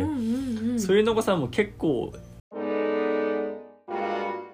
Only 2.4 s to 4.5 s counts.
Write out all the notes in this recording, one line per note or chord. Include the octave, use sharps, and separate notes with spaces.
F#2 G#3 B3 D#4 A4 D5
G2 G3 G#3 A#3 F4 F#4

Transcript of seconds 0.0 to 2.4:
うんうんうん。そういう農家さんも結構